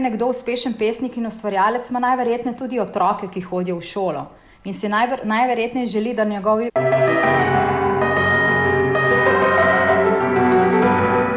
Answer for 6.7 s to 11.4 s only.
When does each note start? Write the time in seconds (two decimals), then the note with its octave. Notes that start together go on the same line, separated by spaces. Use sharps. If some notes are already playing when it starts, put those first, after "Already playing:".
6.76 C3 E5
6.92 C3 E5
7.07 E3 D#5
7.23 F#1 G5
7.39 C3 F#5
7.54 C2
7.70 C2
7.86 C2
8.01 F#1 D#5
8.17 F#2 D#5
8.32 F#1
8.48 F#1
8.64 C3
8.79 C3
8.95 C3 D#5
9.10 C2 B4
9.26 F#2 C5
9.42 F#2 D#5
9.58 F#2 E5
9.73 F#2 F#5
9.89 G3 E5
10.04 G3 A4
10.20 B2 G4
10.36 B2 F#4
10.52 F#3 F#4
10.62 G4
10.67 F#3
10.73 A4
10.82 G2 B4
10.98 A1
11.14 B4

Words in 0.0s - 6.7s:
nekdo uspešen pesnik in ustvarjalec, ima najverjetneje tudi otroke, ki hodijo v šolo. In si najver, najverjetneje želi, da njegovi